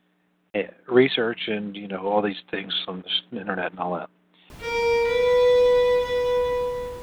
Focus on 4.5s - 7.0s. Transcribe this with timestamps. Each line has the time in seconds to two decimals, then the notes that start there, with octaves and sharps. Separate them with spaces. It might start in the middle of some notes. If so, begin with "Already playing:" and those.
4.61 A#4
5.08 B4
6.01 B4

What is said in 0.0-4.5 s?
research and you know all these things on the internet and all that.